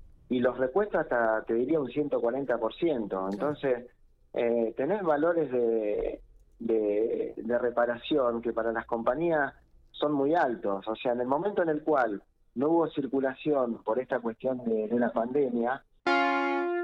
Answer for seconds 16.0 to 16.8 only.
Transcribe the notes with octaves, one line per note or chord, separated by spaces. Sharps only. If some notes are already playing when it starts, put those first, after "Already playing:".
C#4 F4